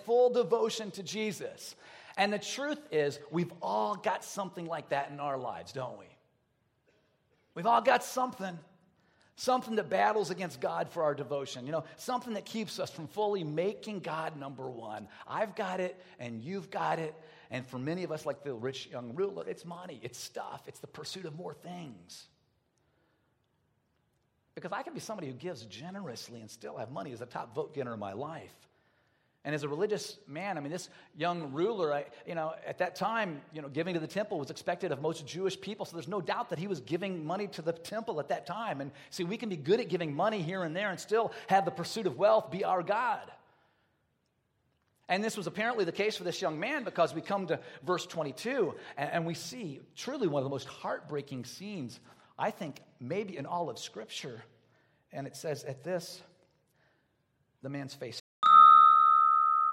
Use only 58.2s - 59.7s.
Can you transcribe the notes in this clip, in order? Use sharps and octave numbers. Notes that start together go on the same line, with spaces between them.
D#6 E6